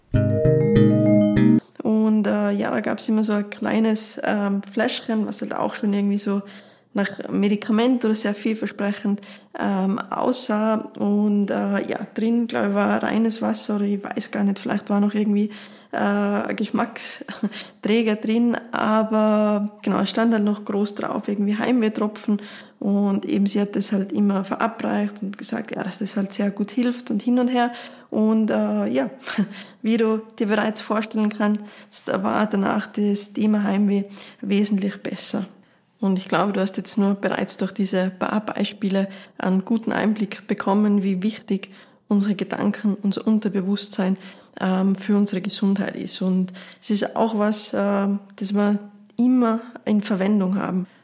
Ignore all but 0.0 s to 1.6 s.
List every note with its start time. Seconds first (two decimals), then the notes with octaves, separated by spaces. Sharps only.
0.14 G#2 C3 D#5
0.30 A#4
0.45 C3 D#3 A#4
0.61 G#3
0.76 A#2 C#3 D#4
0.90 D#5
1.06 G#3
1.21 D#4
1.36 C3 A#3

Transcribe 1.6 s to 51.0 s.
Und äh, ja, da gab es immer so ein kleines ähm, Fläschchen, was halt auch schon irgendwie so nach Medikament oder sehr vielversprechend ähm, aussah. Und äh, ja, drin, glaube ich, war reines Wasser oder ich weiß gar nicht, vielleicht war noch irgendwie äh, Geschmacksträger drin, aber genau, es stand halt noch groß drauf, irgendwie Heimwehtropfen und eben sie hat das halt immer verabreicht und gesagt, ja, dass das halt sehr gut hilft und hin und her und äh, ja, wie du dir bereits vorstellen kannst, war danach das Thema Heimweh wesentlich besser. Und ich glaube, du hast jetzt nur bereits durch diese paar Beispiele einen guten Einblick bekommen, wie wichtig unsere Gedanken, unser Unterbewusstsein ähm, für unsere Gesundheit ist. Und es ist auch was, äh, das wir immer in Verwendung haben.